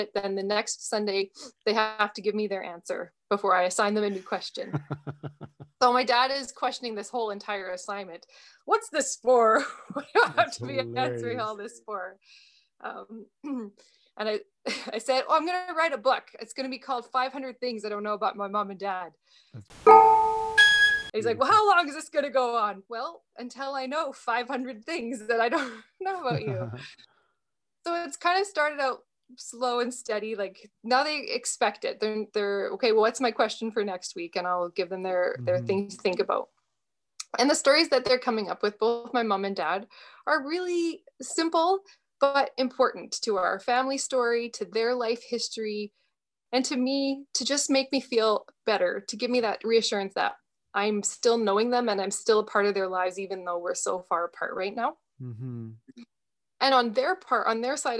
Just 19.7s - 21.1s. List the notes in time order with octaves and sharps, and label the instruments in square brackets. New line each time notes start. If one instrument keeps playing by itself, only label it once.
[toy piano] A4 G5 A5
[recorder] G#6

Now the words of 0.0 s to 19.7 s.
it. Then the next Sunday, they have to give me their answer before I assign them a new question. so my dad is questioning this whole entire assignment. What's this for? what do I have to be answering all this for? Um, and I, I said, Oh, I'm going to write a book. It's going to be called 500 Things I Don't Know About My Mom and Dad. That's